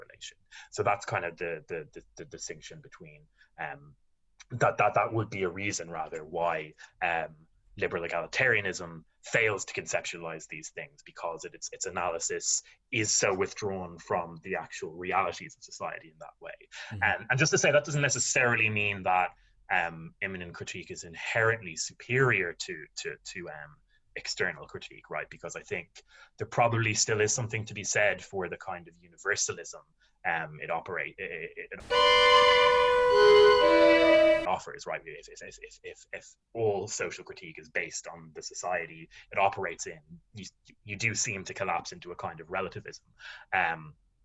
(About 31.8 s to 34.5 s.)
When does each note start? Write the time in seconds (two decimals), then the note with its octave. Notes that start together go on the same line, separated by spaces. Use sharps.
31.91 B4 D5 C6
33.11 G#4 C6 F#6
33.61 E4 D5
34.01 D#5